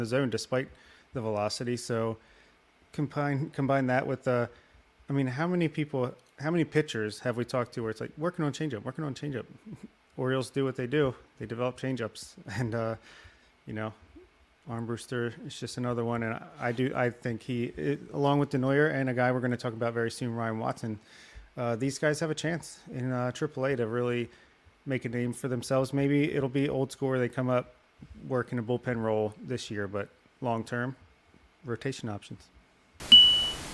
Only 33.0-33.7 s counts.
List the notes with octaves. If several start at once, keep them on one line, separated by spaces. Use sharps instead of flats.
F#7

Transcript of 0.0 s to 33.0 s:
the zone despite the velocity. So combine combine that with the, I mean, how many people, how many pitchers have we talked to where it's like working on changeup, working on changeup? Orioles do what they do; they develop changeups, and uh, you know, Armbruster is just another one. And I do, I think he, it, along with Denoyer and a guy we're going to talk about very soon, Ryan Watson uh, these guys have a chance in uh, AAA to really make a name for themselves. Maybe it'll be old school they come up, work in a bullpen role this year, but long term, rotation options.